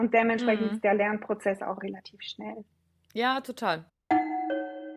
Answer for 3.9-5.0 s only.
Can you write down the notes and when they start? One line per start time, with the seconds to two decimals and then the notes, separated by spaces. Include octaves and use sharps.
4.11 D#4 F#5
4.50 C#5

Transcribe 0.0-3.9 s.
Und dementsprechend mhm. ist der Lernprozess auch relativ schnell. Ja, total.